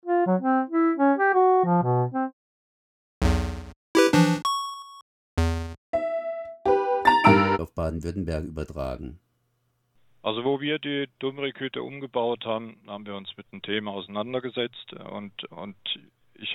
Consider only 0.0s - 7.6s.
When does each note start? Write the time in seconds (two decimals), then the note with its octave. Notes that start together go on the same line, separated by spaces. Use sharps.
0.06 F4
0.26 F#3
0.41 C4
0.70 E4
0.97 C#4
1.18 G4
1.34 F#4
1.64 F3
1.83 B2
2.14 C4
3.22 B1 E2
3.95 E4 G4 B4
4.13 E3 F3 D4
4.45 C#6
5.38 E2
5.93 E5
6.66 G4 B4
7.05 A#5 A6
7.24 G2 A#4 A#5 E6 D7